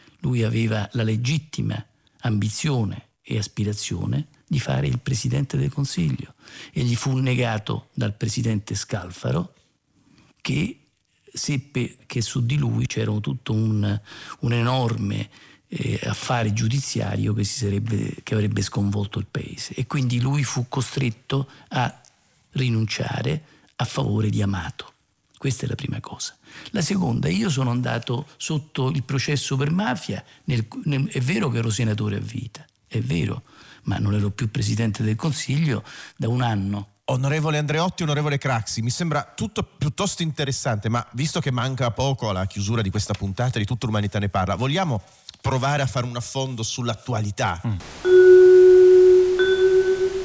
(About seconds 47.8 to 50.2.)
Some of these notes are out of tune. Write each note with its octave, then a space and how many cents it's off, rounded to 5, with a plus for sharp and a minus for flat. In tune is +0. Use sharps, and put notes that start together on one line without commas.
F#4 -10
F#4 +30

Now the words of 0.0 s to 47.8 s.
lui aveva la legittima ambizione e aspirazione di fare il Presidente del Consiglio e gli fu negato dal Presidente Scalfaro che seppe che su di lui c'era tutto un, un enorme eh, affare giudiziario che, sarebbe, che avrebbe sconvolto il paese e quindi lui fu costretto a rinunciare a favore di Amato. Questa è la prima cosa. La seconda, io sono andato sotto il processo per mafia, nel, nel, è vero che ero senatore a vita, è vero, ma non ero più presidente del Consiglio da un anno. Onorevole Andreotti, onorevole Craxi, mi sembra tutto piuttosto interessante, ma visto che manca poco alla chiusura di questa puntata di Tutta l'umanità ne parla, vogliamo provare a fare un affondo sull'attualità, mm.